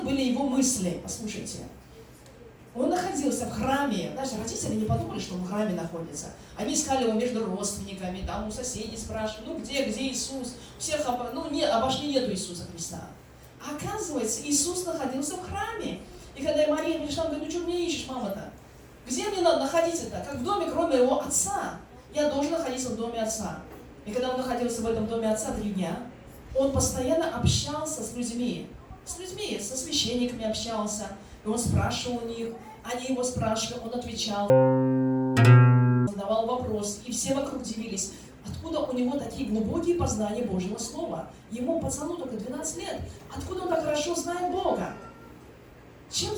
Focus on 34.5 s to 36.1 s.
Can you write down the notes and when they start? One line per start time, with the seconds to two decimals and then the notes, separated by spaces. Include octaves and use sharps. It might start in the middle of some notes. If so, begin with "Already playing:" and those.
Already playing: C3
35.37 A#2
35.45 B2